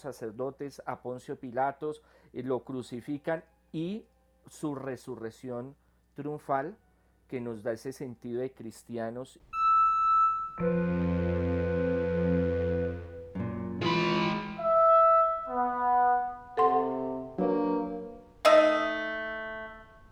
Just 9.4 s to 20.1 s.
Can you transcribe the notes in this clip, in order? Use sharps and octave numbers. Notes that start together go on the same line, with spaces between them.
E6
F2 F3 B4
F#2 A#2
E3 G#3 F4 B5 C6
E5
B3
C3 A4 F#5 C6
F#3 A#3 D4 B4 C#5
A3 D#4 D#5 E5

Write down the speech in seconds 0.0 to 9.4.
sacerdotes, a Poncio Pilatos, lo crucifican y su resurrección triunfal que nos da ese sentido de cristianos